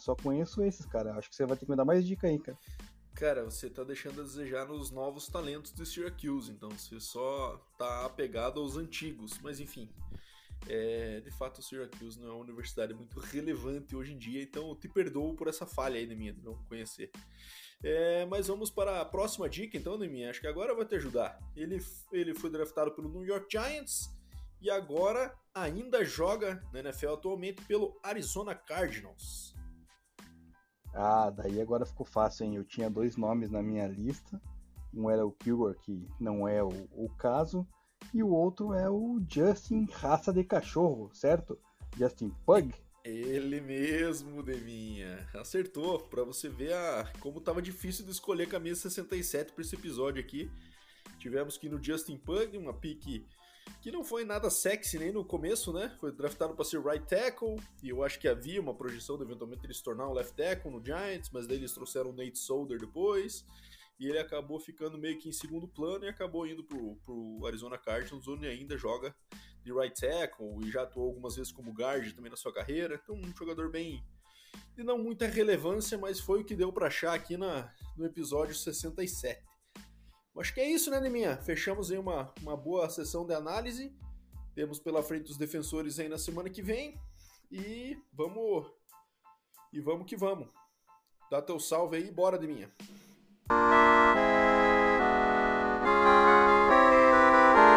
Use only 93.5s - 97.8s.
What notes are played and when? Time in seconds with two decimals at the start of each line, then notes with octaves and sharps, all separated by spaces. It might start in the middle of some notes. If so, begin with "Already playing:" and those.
Already playing: A#3 D4 F4
93.71 E5
94.14 G#3 C4 E4 G#4
94.99 G#3 B3 D4 F#4
95.84 G#3 C#4 F4 G#4 F5
96.05 G5
96.27 F#5
96.48 F5
96.69 C4 E4 G4 C#5
96.91 C5
97.12 B4
97.33 B4
97.54 A3 D4 F4 G#4 A#4